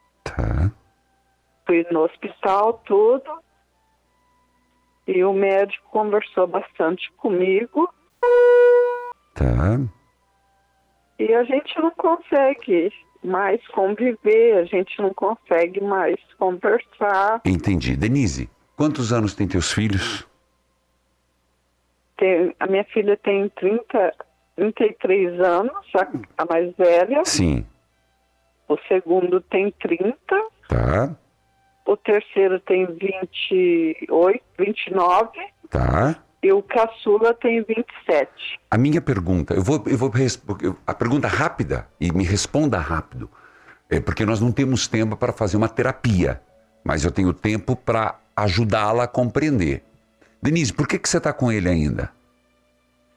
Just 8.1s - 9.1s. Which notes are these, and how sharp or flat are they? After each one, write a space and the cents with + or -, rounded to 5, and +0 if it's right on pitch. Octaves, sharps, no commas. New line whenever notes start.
B4 -25